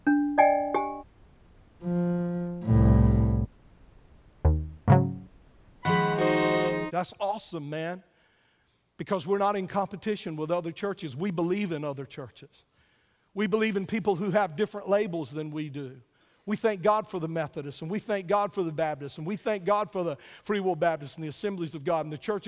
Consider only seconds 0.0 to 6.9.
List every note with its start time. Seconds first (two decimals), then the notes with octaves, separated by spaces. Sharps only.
0.07 D4
0.38 D5 D#5 G5 G#5
0.74 G4 G#5
1.84 F3
2.64 C2 A2
4.45 D#2
4.88 G#2 C#3 F#3
5.85 D#3 F3 G#3 F#5 B5
6.19 D#4 F#4 C5 D#5